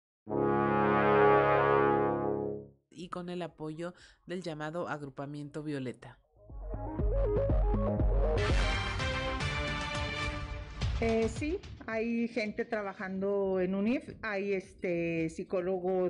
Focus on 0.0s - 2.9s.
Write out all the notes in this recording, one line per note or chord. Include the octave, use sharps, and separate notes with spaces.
C#2 G#2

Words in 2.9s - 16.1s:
y con el apoyo del llamado agrupamiento Violeta. Eh, sí, hay gente trabajando en UNIF, hay este psicólogo